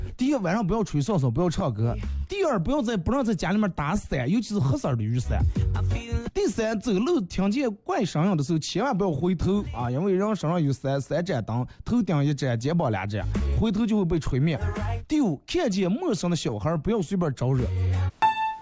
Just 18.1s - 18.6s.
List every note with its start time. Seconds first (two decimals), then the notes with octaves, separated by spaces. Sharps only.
18.22 A5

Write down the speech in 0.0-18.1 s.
第一，晚上不要吹哨哨，不要唱歌；第二，不要在不让在家里面打伞，尤其是黑色的雨伞。第三，走路听见怪声音的时候，千万不要回头啊，因为人身上有三三盏灯，头顶一盏，肩膀两盏，回头就会被吹灭。第五，看见陌生的小孩不要随便招惹。